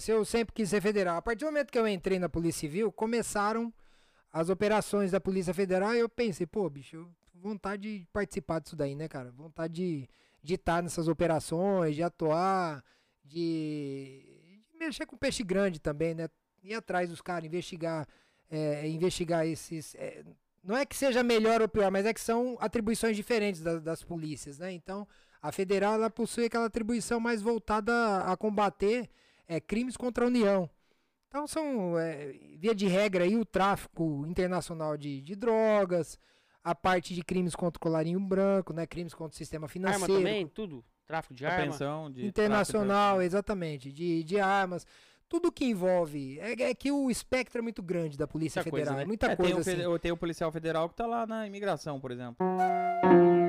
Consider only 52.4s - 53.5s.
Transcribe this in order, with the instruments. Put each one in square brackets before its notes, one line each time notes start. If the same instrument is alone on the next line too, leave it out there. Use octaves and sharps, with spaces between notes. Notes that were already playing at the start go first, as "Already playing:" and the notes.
Already playing: [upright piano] F#3
[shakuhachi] F#5
F5
[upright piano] F#3
[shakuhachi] F#5
[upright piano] F3 [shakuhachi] F5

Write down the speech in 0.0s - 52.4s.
Se eu sempre quis ser federal. A partir do momento que eu entrei na Polícia Civil, começaram as operações da Polícia Federal e eu pensei, pô, bicho, vontade de participar disso daí, né, cara? Vontade de de estar nessas operações, de atuar, de, de mexer com peixe grande também, né? Ir atrás dos caras, investigar, é, investigar esses. é, não é que seja melhor ou pior, mas é que são atribuições diferentes da- das polícias, né? Então, a federal ela possui aquela atribuição mais voltada a, a combater é, crimes contra a União, Então são, é, via de regra, aí, o tráfico internacional de, de drogas, a parte de crimes contra o colarinho branco, né? Crimes contra o sistema Arma financeiro. também, tudo. Tráfico de A arma. pensão de Internacional, tráfico, exatamente, de, de armas. Tudo que envolve. É, é que o espectro é muito grande da Polícia Muita coisa, Federal. né? É muita É, coisa. tem, o, assim. fede- tem o policial federal que tá lá na imigração, por exemplo.